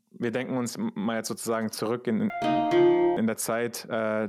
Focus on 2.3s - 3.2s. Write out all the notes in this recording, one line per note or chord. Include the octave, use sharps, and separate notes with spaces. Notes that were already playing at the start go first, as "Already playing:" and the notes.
Already playing: F5
A#3 D#4
F3